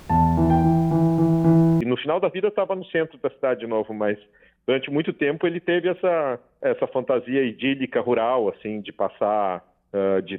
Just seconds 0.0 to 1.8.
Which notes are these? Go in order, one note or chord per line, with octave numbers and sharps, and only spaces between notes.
E2 A5
E3
G5
E3
E3
E3
E3